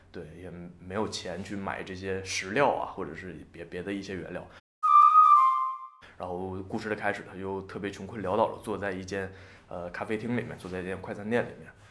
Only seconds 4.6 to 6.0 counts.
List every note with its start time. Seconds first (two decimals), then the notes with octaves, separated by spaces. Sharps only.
4.83 D#6
4.88 D6
5.02 D#6
5.23 D6
5.36 C6